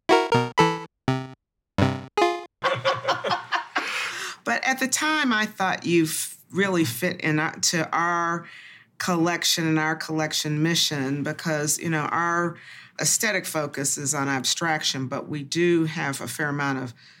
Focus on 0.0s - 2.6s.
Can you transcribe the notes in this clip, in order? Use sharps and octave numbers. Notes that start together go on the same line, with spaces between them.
E4 F#4 A#4
B2 A#4
E3 A4 B5
C3
G2 C3
F4 G#4